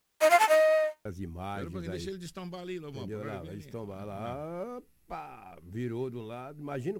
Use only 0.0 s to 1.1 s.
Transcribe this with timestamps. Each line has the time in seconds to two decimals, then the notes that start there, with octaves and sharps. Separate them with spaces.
0.21 D#5
0.30 F5
0.40 A5
0.49 D#5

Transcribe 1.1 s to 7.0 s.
as imagens. Quero aí, deixa ele destombar ali. Entendeu? Lá, destombar lá pá, virou do lado. Imagina